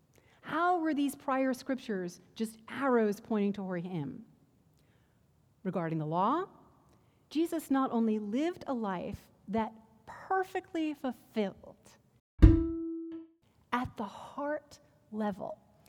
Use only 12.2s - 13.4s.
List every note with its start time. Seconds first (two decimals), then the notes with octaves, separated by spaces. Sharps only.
12.42 E4